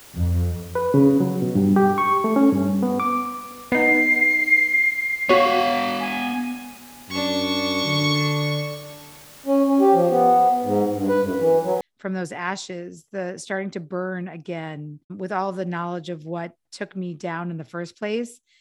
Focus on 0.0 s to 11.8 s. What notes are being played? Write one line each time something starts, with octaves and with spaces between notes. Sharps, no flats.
F2
B4
C#3
F#3
B2
G2
G4
C#6
A3
C#4
G2
B3
D6
B3 D#4 C7
B3 F#4 C#5 F5
G#5
F#2 D4 C#6
D3
C#4
C#4
G4
F3
B3
G#2
G2
B4
F#2
E3
F#3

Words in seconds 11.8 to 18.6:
from those ashes, the starting to burn again with all the knowledge of what took me down in the first place